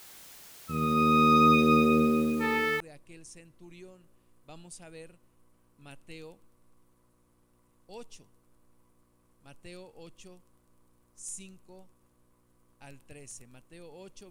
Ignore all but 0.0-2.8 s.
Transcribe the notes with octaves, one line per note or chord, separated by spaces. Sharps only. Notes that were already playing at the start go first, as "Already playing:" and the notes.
D#2 D#6
A4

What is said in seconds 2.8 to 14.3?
de aquel centurión. Vamos a ver Mateo 8. Mateo 8, 5 al 13. Mateo 8,